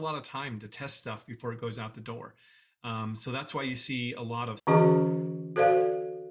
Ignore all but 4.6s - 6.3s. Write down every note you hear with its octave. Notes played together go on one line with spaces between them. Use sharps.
D3 E3 C#4 F#4 G#4 D#5
F#4 A4 C5 D5 F5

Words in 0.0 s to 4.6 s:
lot of time to test stuff before it goes out the door. Um, so that's why you see a lot of